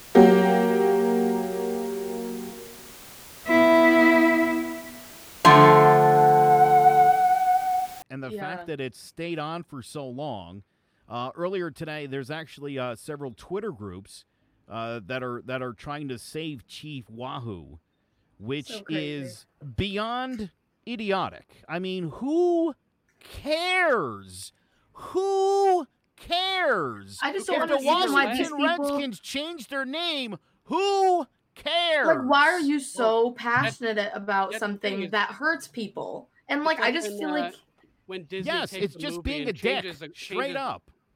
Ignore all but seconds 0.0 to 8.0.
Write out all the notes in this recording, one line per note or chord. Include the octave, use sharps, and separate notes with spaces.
F#3 A#3 G4
B3 E4
D3 F3 A3 F#5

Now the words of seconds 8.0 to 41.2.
And the Yeah. fact that it's stayed on for so long. Uh, earlier today, there's actually uh, several Twitter groups uh, that are that are trying to save Chief Wahoo, which So is beyond idiotic. I mean, who cares? Who cares? I just don't if the understand why these Washington people. Redskins changed their name, who cares? Like, why are you so passionate about that's the thing something is- that hurts people? And like, I just when, feel uh, like when Disney Yes, takes it's just being a dick, changes a, straight changes- up.